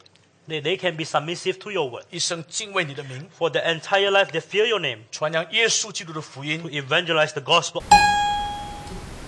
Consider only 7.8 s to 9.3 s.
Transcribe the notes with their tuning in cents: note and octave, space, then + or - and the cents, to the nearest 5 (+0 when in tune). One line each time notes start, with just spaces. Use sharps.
G#5 -15